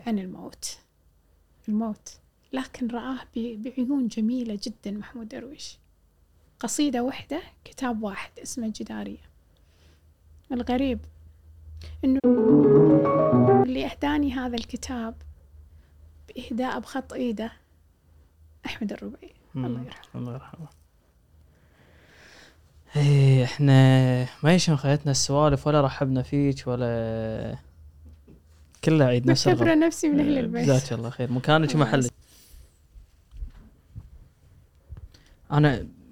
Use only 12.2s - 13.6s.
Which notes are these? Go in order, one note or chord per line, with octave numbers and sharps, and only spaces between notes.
B3
A3
D3
G#4
D#3
C#5
C#6
D#5
B2
G4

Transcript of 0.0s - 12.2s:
عن الموت. الموت. لكن رآه بعيون جميلة جدا محمود درويش. قصيدة واحدة كتاب واحد اسمه جدارية. الغريب إنه